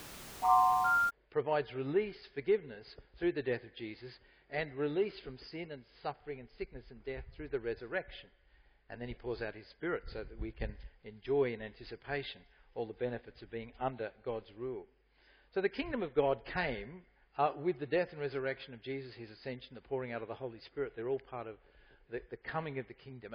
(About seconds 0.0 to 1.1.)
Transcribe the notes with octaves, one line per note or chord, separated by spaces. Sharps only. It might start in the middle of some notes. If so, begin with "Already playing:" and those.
F#5 A#5 C6 D6
F6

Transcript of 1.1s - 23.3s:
provides release, forgiveness through the death of Jesus, and release from sin and suffering and sickness and death through the resurrection. And then he pours out his Spirit so that we can enjoy in anticipation all the benefits of being under God's rule. So the kingdom of God came uh, with the death and resurrection of Jesus, his ascension, the pouring out of the Holy Spirit, they're all part of the, the coming of the kingdom.